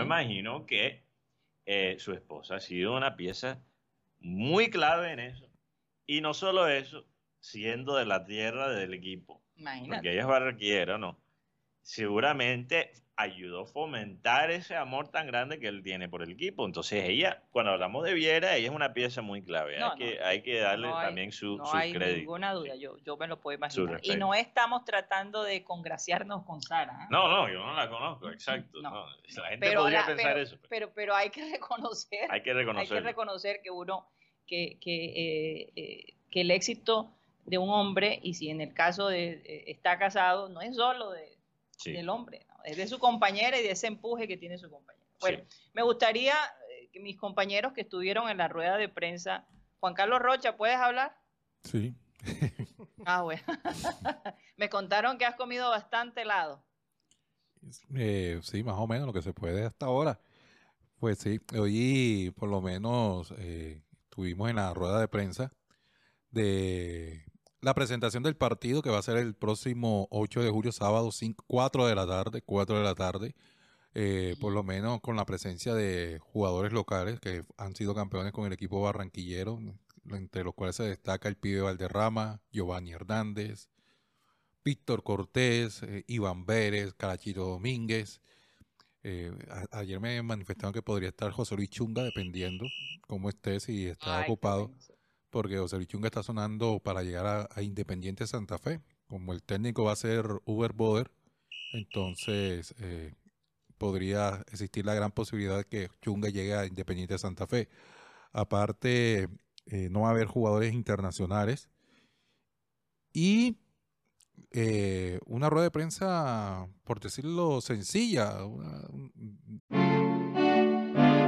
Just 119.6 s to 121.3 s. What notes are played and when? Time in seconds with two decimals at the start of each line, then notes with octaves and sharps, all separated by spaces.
119.72 C#3 F#3 A3 F4 A4
120.34 A3 D4 F#4
120.95 D3 G#3 B3 D4 F4